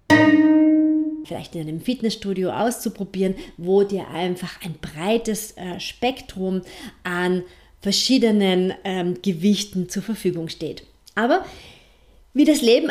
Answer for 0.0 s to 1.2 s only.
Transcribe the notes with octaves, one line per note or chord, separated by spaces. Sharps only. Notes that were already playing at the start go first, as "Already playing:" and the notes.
D#4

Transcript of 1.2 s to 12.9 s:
vielleicht in einem Fitnessstudio auszuprobieren, wo dir einfach ein breites äh, Spektrum an verschiedenen ähm, Gewichten zur Verfügung steht. Aber wie das Leben